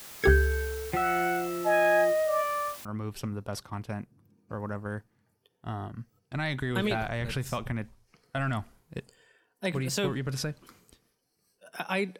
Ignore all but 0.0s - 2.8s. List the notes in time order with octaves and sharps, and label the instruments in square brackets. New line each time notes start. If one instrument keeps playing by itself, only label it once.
[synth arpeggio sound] C#2 G4 G#6 [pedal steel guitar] A4 G6
[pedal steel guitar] F3 E5 [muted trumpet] F#5
[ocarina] D#5 [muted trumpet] G#5
[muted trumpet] D5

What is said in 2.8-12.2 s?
remove some of the best content or whatever. Um, and I agree with mean, that. I actually felt kind of I don't know. It, Like what, do you, so what were you about to say? I